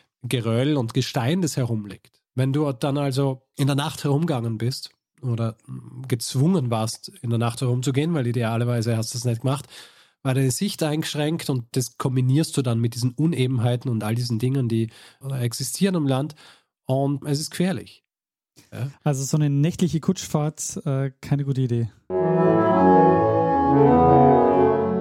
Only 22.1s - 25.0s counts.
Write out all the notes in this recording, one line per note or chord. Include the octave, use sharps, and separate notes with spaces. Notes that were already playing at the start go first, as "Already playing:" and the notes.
Already playing: F#2
E3
A2 E4
F#3 E4
F#2 C#4
E3
A2
E3
E2
C#3
A3
E2 B3
C#3
F#2
C#3
F#2 A3
F#3